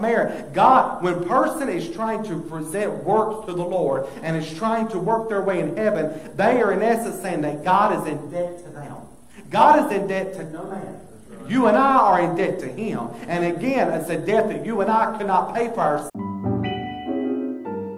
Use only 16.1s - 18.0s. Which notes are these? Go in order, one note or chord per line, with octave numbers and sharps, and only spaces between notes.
G2 B5
F1 A#1 B2 G3 D4 G5
D2 F#5 B6 D#7 F#7
C4 C#4 E4 G#4 C#5
C4 D#4 F4 G#4
G2 A#4 A5